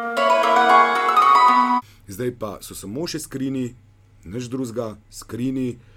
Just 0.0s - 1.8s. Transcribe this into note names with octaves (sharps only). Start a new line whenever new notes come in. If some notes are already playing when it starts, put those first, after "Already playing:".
Already playing: A#3
E4 C#5
B4
A#3 E5
F#5
G#4 C#6
F#4 E6
E6
D#6
F#4 C#6
B5
B3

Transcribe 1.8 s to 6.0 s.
zdaj pa so samo še skrini, nič drugega, skrini.